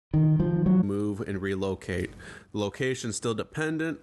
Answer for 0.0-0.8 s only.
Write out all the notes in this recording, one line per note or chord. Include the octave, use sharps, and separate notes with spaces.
D#3
F3
F#3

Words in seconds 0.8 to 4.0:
move and relocate. The location's still dependent.